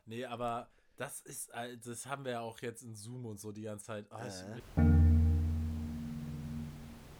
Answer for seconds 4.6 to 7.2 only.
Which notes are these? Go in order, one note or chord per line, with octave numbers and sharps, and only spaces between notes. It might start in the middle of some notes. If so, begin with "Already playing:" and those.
E2 D3 A#3